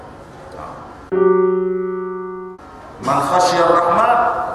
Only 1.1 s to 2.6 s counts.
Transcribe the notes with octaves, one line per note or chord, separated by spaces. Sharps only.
F#3 G4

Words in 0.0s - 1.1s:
Ha.